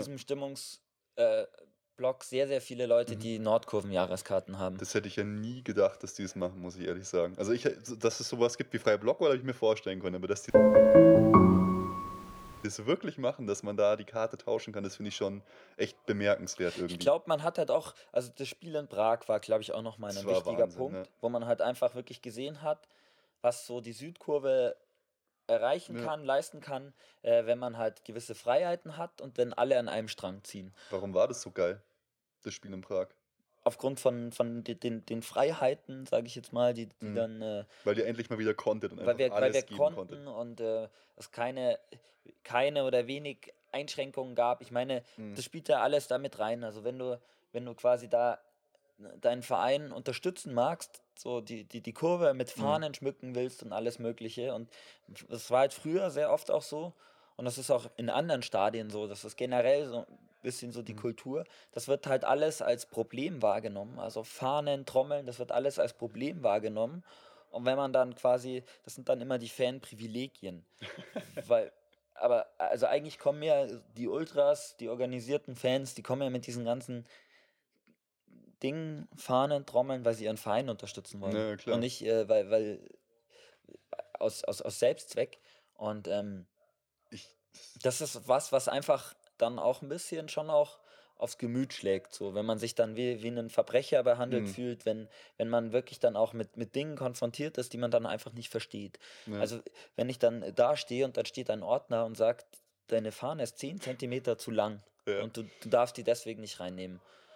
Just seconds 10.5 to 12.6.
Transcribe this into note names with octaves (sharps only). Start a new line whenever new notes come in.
A3 C5
A3 C#5
E3 C#5
A2
F#2 C#6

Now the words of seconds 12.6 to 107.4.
das wirklich machen, dass man da die Karte tauschen kann, das finde ich schon echt bemerkenswert irgendwie. Ich glaube, man hat halt auch, also das Spiel in Prag war, glaube ich, auch nochmal ein wichtiger Wahnsinn, Punkt, ne? wo man halt einfach wirklich gesehen hat, was so die Südkurve erreichen ja. kann, leisten kann, äh, wenn man halt gewisse Freiheiten hat und wenn alle an einem Strang ziehen. Warum war das so geil, das Spiel in Prag? Aufgrund von, von den, den Freiheiten, sage ich jetzt mal, die, die mhm. dann. Äh, weil ihr endlich mal wieder konntet und weil wir, alles weil wir konnten konntet. und äh, es keine, keine oder wenig Einschränkungen gab. Ich meine, mhm. das spielt ja alles damit rein. Also wenn du, wenn du quasi da deinen Verein unterstützen magst, so die, die, die Kurve mit mhm. Fahnen mhm. schmücken willst und alles Mögliche. Und das war halt früher sehr oft auch so. Und das ist auch in anderen Stadien so. Das ist generell so ein bisschen so die mhm. Kultur. Das wird halt alles als Problem wahrgenommen. Also Fahnen, Trommeln, das wird alles als Problem wahrgenommen. Und wenn man dann quasi, das sind dann immer die Fanprivilegien. Weil, aber also eigentlich kommen ja die Ultras, die organisierten Fans, die kommen ja mit diesen ganzen Dingen, Fahnen, Trommeln, weil sie ihren Verein unterstützen wollen. Ja, klar. Und nicht, äh, weil, weil aus, aus, aus Selbstzweck. Und ähm, ich, das ist was, was einfach dann auch ein bisschen schon auch aufs Gemüt schlägt, so wenn man sich dann wie, wie ein Verbrecher behandelt mhm. fühlt, wenn, wenn man wirklich dann auch mit, mit Dingen konfrontiert ist, die man dann einfach nicht versteht. Ja. Also wenn ich dann da stehe und dann steht ein Ordner und sagt, deine Fahne ist 10 Zentimeter zu lang ja. und du, du darfst die deswegen nicht reinnehmen.